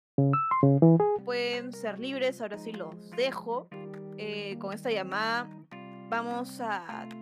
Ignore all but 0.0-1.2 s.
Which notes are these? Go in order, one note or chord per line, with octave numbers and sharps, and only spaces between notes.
C#3
E6
C6
C#3
E3
G#4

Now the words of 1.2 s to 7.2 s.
pueden ser libres. Ahora sí los dejo. Eh, con esta llamada vamos a